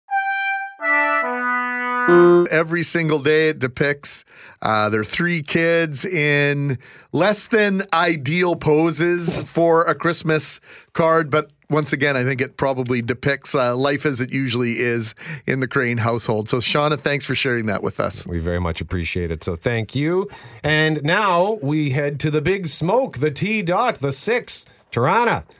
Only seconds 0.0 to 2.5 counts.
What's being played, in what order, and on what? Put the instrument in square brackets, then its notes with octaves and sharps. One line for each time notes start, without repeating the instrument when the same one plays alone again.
[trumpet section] G5
D4 E5
B3
[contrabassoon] F3